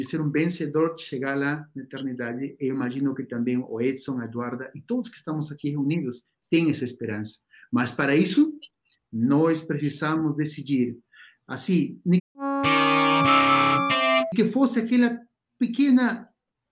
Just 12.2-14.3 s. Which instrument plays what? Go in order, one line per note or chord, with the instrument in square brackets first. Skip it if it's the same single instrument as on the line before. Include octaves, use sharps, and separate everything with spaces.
[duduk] C#4
[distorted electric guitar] D#3 [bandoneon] D6
[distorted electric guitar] C#3 D#4 [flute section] E6
[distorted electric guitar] C4 [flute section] E5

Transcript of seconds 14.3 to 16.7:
que fosse aquela pequena,